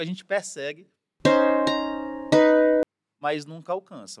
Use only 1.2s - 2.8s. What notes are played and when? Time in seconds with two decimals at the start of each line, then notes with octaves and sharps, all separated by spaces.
1.25 C#4 D#4 C5
1.67 A#5
2.32 D#4 B4